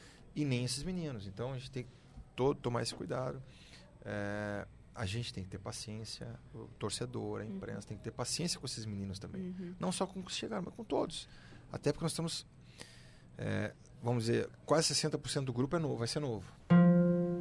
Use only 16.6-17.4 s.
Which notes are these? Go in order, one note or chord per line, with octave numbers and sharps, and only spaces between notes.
F3